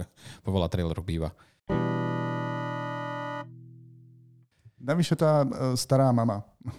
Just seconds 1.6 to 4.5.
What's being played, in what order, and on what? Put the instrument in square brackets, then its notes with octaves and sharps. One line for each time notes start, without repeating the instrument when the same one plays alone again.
[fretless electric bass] B2 E3 G3 [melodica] D4 D#5 B5